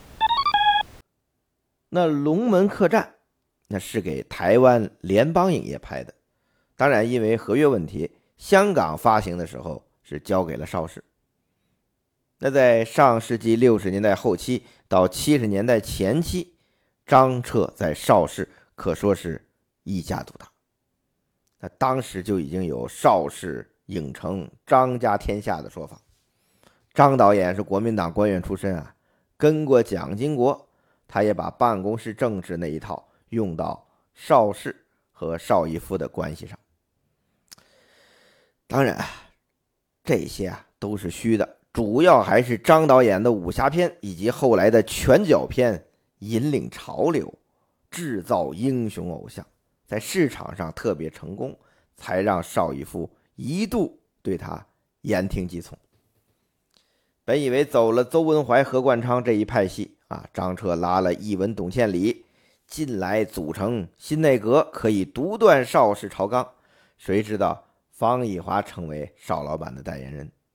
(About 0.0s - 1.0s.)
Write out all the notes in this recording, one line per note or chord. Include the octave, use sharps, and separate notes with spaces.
A5
A#5
C#6
D6
G#5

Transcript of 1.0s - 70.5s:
那龙门客栈。那是给台湾联邦影业拍的，当然因为合约问题，香港发行的时候是交给了邵氏。那在上世纪六十年代后期到七十年代前期，张彻在邵氏可说是一家独大。那当时就已经有邵氏影城张家天下的说法。张导演是国民党官员出身啊，跟过蒋经国，他也把办公室政治那一套用到邵氏和邵逸夫的关系上。当然，这些啊都是虚的。主要还是张导演的武侠片以及后来的拳脚片引领潮流，制造英雄偶像，在市场上特别成功，才让邵逸夫一度对他言听计从。本以为走了邹文怀、何冠昌这一派系啊，张彻拉了一文、董倩礼进来组成新内阁，可以独断邵氏朝纲。谁知道方逸华成为邵老板的代言人。